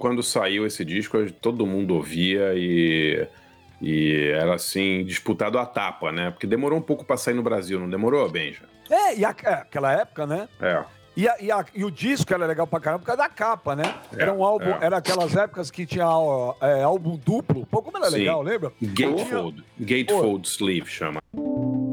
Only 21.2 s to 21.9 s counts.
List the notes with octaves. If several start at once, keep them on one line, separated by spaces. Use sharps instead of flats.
A3 D4
C4
B2
C4
C4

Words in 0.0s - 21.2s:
quando saiu esse disco, todo mundo ouvia e, e era assim, disputado a tapa, né? Porque demorou um pouco para sair no Brasil, não demorou, Benja? É, e a, é, aquela época, né? É. E, a, e, a, e, o disco era legal pra caramba por causa da capa, né? É, era um álbum, é. era aquelas épocas que tinha é, álbum duplo. Pô, como era Sim. legal, lembra? Gatefold. Gatefold Sleeve chama,